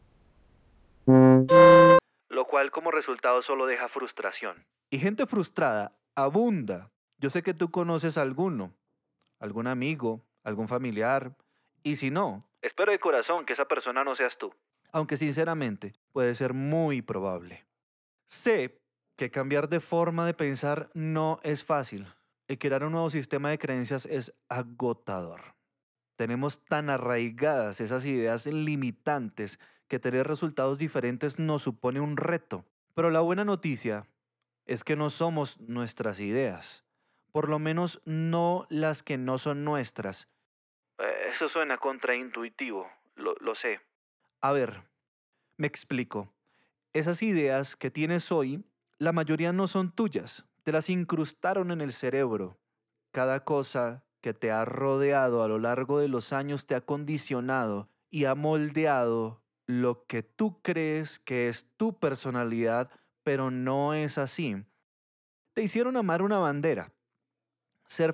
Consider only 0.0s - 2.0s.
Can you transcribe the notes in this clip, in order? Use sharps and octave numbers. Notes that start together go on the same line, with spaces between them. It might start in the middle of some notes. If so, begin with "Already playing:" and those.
C3
E3 C5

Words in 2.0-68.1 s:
lo cual como resultado solo deja frustración. Y gente frustrada abunda. Yo sé que tú conoces a alguno, algún amigo, algún familiar, y si no, espero de corazón que esa persona no seas tú. aunque sinceramente puede ser muy probable. Sé que cambiar de forma de pensar no es fácil y crear un nuevo sistema de creencias es agotador. Tenemos tan arraigadas esas ideas limitantes que tener resultados diferentes nos supone un reto. Pero la buena noticia es que no somos nuestras ideas, por lo menos no las que no son nuestras. Eh, eso suena contraintuitivo, lo, lo sé. A ver, me explico. Esas ideas que tienes hoy, la mayoría no son tuyas, te las incrustaron en el cerebro. Cada cosa que te ha rodeado a lo largo de los años te ha condicionado y ha moldeado lo que tú crees que es tu personalidad, pero no es así. Te hicieron amar una bandera, ser